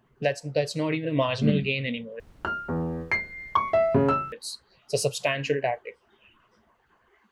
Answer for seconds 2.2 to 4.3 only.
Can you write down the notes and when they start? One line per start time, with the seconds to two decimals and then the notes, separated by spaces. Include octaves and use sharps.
2.45 F6
2.68 E2
3.12 C7
3.55 C#6
3.73 E5
3.94 C#3
4.09 E6